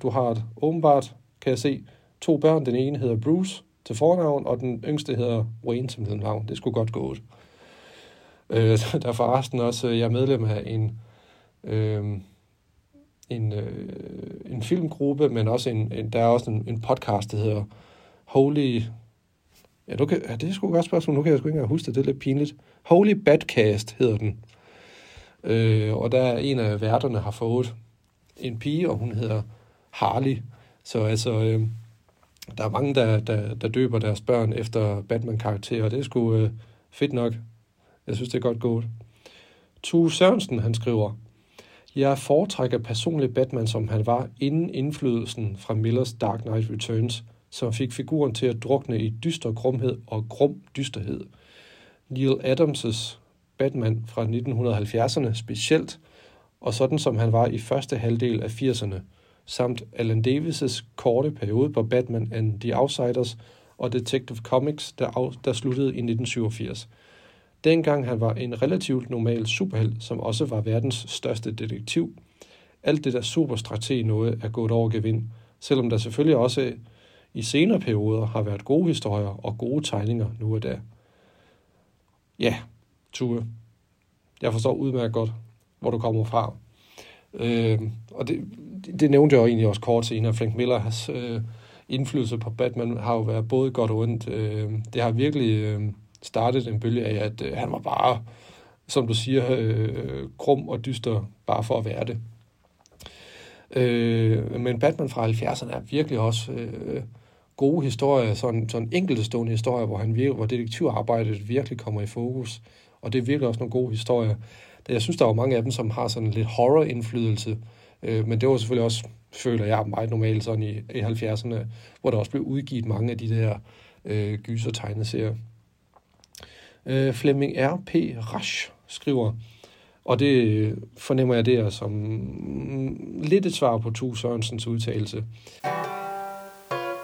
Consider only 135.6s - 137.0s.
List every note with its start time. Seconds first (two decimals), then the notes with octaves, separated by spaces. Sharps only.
135.64 E3 G3 F#4
135.84 G3
136.71 F4 B4 C#5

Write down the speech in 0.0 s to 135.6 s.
Du har et, åbenbart, kan jeg se, to børn. Den ene hedder Bruce, til fornavn, og den yngste hedder Wayne som navn. Det skulle godt gå. Øh, der er forresten også, øh, jeg er medlem af en, øh, en, øh, en filmgruppe, men også en, en, der er også en, en podcast, der hedder Holy... Ja, du kan, ja, det er sgu et godt spørgsmål. Nu kan jeg sgu ikke engang huske det. Det er lidt pinligt. Holy Badcast hedder den. Øh, og der er en af værterne har fået en pige, og hun hedder Harley. Så altså, øh, der er mange, der, der, der døber deres børn efter Batman-karakterer, og det er sgu øh, fedt nok. Jeg synes, det er godt gået. Tue Sørensen, han skriver, Jeg foretrækker personligt Batman, som han var inden indflydelsen fra Millers Dark Knight Returns, som fik figuren til at drukne i dyster grumhed og grum dysterhed. Neil Adams' Batman fra 1970'erne specielt, og sådan som han var i første halvdel af 80'erne– samt Alan Davis' korte periode på Batman and the Outsiders og Detective Comics, der, af, der sluttede i 1987. Dengang han var en relativt normal superhelt, som også var verdens største detektiv. Alt det der superstrategi noget er gået over gevind, selvom der selvfølgelig også i senere perioder har været gode historier og gode tegninger nu og da. Ja, Tue. Jeg forstår udmærket godt, hvor du kommer fra. Øh, og det, det nævnte jeg jo egentlig også kort senere. Frank Millers øh, indflydelse på Batman har jo været både godt og ondt. Øh, det har virkelig øh, startet en bølge af, at øh, han var bare, som du siger, øh, krum og dyster, bare for at være det. Øh, men Batman fra 70'erne er virkelig også øh, gode historier, sådan, sådan enkeltstående historier, hvor, han virker, hvor detektivarbejdet virkelig kommer i fokus. Og det er virkelig også nogle gode historier. Jeg synes, der var mange af dem, som har sådan lidt horror-indflydelse, øh, men det var selvfølgelig også, føler jeg, meget normalt sådan i, i 70'erne, hvor der også blev udgivet mange af de der øh, gyser-tegneserier. Øh, Flemming R.P. Rasch skriver, og det øh, fornemmer jeg der som mm, lidt et svar på Tu Sørensens udtalelse.